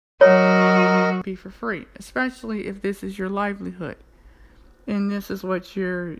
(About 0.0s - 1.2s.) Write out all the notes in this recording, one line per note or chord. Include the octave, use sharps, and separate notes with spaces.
F#3 F#4 A#4 C#5 D#5